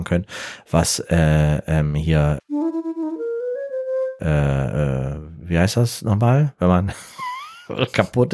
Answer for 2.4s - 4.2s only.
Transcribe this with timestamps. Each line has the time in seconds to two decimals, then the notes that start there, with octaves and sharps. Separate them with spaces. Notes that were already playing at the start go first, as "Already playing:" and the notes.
2.50 D4
2.62 E4
2.73 E4
2.83 E4
2.95 E4
3.03 D#4
3.10 E4
3.18 A#4
3.40 B4
3.55 C#5
3.70 C5
3.85 C5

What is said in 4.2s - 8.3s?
äh, äh, wie heißt das nochmal, wenn man kaputt